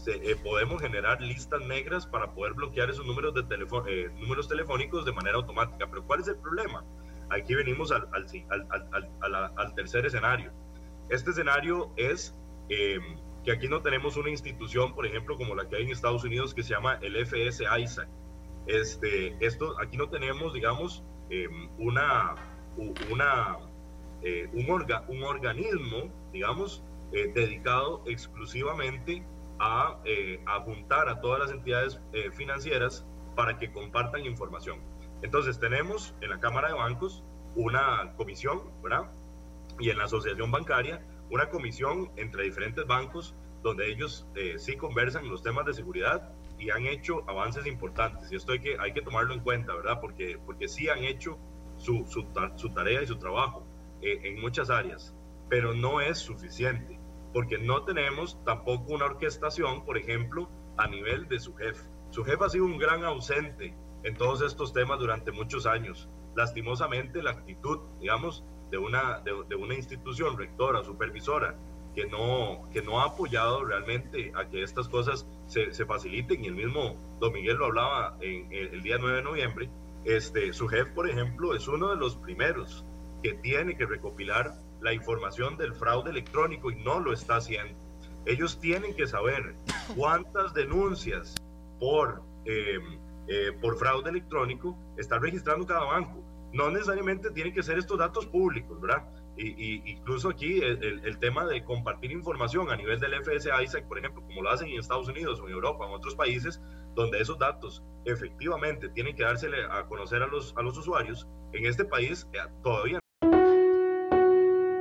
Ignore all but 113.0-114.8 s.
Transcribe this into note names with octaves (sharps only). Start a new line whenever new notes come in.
E4
F#4
F#4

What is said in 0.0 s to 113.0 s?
podemos generar listas negras para poder bloquear esos números, de números telefónicos de manera automática. Pero ¿cuál es el problema? Aquí venimos al, al, tercer escenario. Este escenario es em, que aquí no tenemos una institución, por ejemplo, como la que hay en Estados Unidos, que se llama el FS ISAC. Este, esto, aquí no tenemos, digamos, em, una, una, eh, un, un organismo, digamos, eh, dedicado exclusivamente a, eh, a juntar a todas las entidades financieras para que compartan información. Entonces tenemos en la Cámara de Bancos una comisión, ¿verdad? Y en la Asociación Bancaria una comisión entre diferentes bancos donde ellos eh, sí conversan los temas de seguridad y han hecho avances importantes. Y esto hay que, hay que tomarlo en cuenta, ¿verdad? Porque, porque sí han hecho su, su, su tarea y su trabajo eh, en muchas áreas, pero no es suficiente, porque no tenemos tampoco una orquestación, por ejemplo, a nivel de su jefe. Su jefe ha sido un gran ausente en todos estos temas durante muchos años. Lastimosamente, la actitud, digamos, de una, de, una institución rectora, supervisora, que no, que no ha apoyado realmente a que estas cosas se, se faciliten, y el mismo Don Miguel lo hablaba en, el día 9 de noviembre, este, su jefe, por ejemplo, es uno de los primeros que tiene que recopilar la información del fraude electrónico y no lo está haciendo. Ellos tienen que saber cuántas denuncias por eh, eh, por fraude electrónico está registrando cada banco. No necesariamente tienen que ser estos datos públicos, ¿verdad? Y, incluso aquí el, tema de compartir información a nivel del FSA por ejemplo, como lo hacen en Estados Unidos o en Europa o en otros países, donde esos datos efectivamente tienen que dársele a conocer a los, a los usuarios, en este país eh, todavía